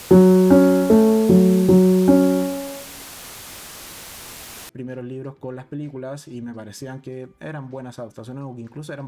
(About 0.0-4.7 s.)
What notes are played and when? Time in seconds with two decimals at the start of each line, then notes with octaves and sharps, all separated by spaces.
0.11 F#3
0.50 C#4
0.90 A3
1.29 F#3
1.68 F#3
2.08 C#4